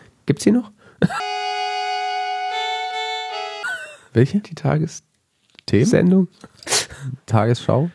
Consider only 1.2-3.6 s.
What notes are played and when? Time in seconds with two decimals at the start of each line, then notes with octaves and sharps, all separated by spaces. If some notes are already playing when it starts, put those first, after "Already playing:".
Already playing: G#4 F#5
2.50 A4
2.91 A4
3.31 G#4 E5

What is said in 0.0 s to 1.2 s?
Gibt's die noch?